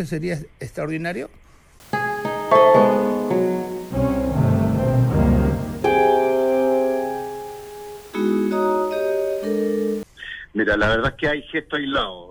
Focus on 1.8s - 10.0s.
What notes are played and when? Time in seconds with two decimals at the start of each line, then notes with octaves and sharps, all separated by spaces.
1.93 G#4
2.25 D#4
2.51 A4 C5 D#5 E5 C#6
2.74 G#3 B3
3.30 F#3
3.90 C2 C4 C#4
4.33 G1 C3 D#3 A3
4.75 A#1 B2 C4
5.09 C#2 F#2 C3 D#3 G3 A#3
5.84 C3 G#4 G5 D6
8.14 G#3 B3 D#4 E4 F#4 G#4
8.51 F#4 C#5 D#5 A#5 D#6
8.91 G4 C#5 D#5
9.42 G#3 D4 A4 A#4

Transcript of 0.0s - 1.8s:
sería extraordinario?